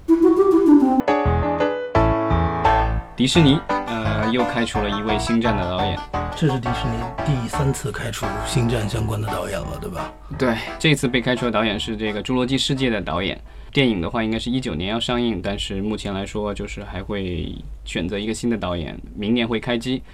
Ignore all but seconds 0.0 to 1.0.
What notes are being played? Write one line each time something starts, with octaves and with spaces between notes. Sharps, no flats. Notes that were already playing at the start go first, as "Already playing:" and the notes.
E4
F#4
G4
E4
D4
C4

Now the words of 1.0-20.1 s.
迪士尼呃又开除了一位星战的导演。这是迪士尼第三次开除星战相关的导演了，对吧？对，这次被开除的导演是这个《侏罗纪世界》的导演。电影的话，应该是一九年要上映，但是目前来说，就是还会选择一个新的导演，明年会开机。